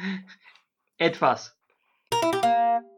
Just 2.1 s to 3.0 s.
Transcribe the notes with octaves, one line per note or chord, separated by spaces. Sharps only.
A#4
E4
G4
A#3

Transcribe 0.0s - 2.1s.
Etwas.